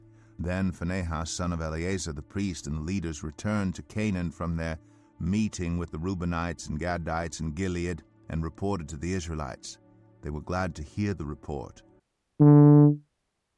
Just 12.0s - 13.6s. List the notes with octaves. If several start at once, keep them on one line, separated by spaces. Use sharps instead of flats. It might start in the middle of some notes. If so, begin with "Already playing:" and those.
D3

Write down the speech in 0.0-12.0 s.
Then Phinehas, son of Eleazar, the priest, and the leaders returned to Canaan from their meeting with the Reubenites and Gadites and Gilead, and reported to the Israelites. They were glad to hear the report